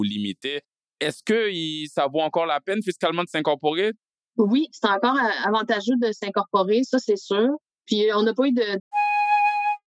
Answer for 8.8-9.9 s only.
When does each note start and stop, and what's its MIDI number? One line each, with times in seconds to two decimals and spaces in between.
8.93 9.70 80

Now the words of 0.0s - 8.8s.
limités, est-ce que ça vaut encore la peine fiscalement de s'incorporer? Oui, c'est encore avantageux de s'incorporer, ça c'est sûr. Puis on n'a pas eu de